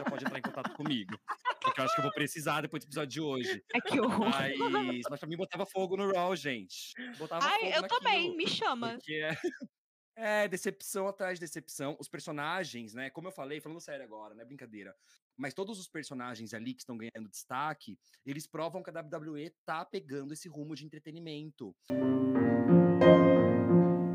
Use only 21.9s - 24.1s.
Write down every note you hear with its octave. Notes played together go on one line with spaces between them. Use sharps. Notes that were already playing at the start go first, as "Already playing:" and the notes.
Already playing: C3 D5
C3
A#2
F3
F3 C5 D#5
A#2
F3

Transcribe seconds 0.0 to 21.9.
pode entrar em contato comigo. Porque eu acho que eu vou precisar depois do episódio de hoje. Ai, que horror. Mas, mas pra mim botava fogo no Raw, gente. Botava Ai, fogo eu naquilo, também, me chama. Porque é, decepção atrás de decepção. Os personagens, né? Como eu falei, falando sério agora, não é brincadeira. Mas todos os personagens ali que estão ganhando destaque, eles provam que a WWE tá pegando esse rumo de entretenimento.